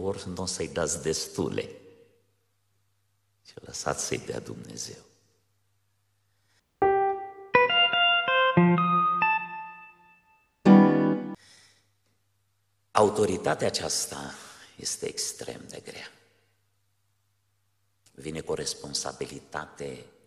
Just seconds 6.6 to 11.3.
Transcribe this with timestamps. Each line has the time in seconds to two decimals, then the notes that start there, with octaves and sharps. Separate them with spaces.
6.82 G4
7.55 B4
7.70 F5
7.93 F5
8.28 C5
8.57 F3
8.78 D#6
9.22 A5
10.65 D#3 G3 B3 C#4 F4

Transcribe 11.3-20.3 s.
Autoritatea aceasta este extrem de grea. Vine cu o responsabilitate